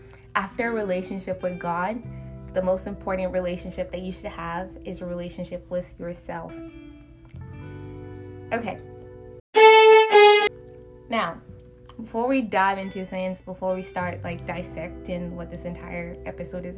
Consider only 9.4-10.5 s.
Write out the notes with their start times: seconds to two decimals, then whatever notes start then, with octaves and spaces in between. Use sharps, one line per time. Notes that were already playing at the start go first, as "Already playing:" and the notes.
9.58 A4
10.12 G#4